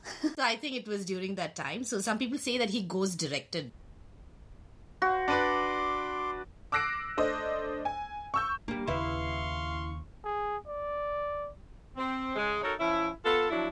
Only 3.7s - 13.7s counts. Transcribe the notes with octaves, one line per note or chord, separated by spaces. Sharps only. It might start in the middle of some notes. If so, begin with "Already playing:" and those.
F#4 C5
D4 B4 D5 C6 D6
D6 E6 F#6 A#6 C7 D7
A3 D4 C5 D#5
G#5
C#6 E6 G6
G3 A#3 D4
D#2 C#3 E4 B4 E5 F5 C6 C#6
G#4
D5
C4
C#3 G#3
D#4 F#4 A4 A#4 C#5
F3 C#4 E4
B3 F4 A4
F3 F#3 D4 E4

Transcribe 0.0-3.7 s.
So I think it was during that time. So some people say that he ghost directed